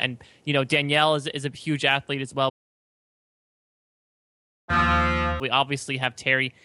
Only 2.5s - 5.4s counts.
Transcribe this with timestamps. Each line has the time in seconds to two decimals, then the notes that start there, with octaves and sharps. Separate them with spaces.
4.70 D#2 F3 E6